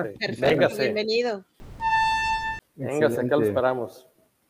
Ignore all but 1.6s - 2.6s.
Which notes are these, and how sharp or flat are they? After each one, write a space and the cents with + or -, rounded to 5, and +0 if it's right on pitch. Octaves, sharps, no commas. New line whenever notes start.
A5 +15